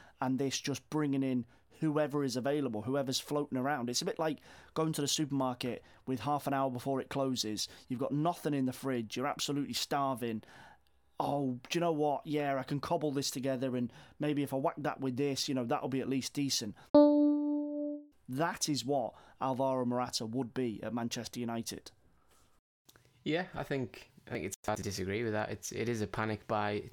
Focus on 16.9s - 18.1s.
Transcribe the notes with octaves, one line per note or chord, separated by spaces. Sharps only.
D4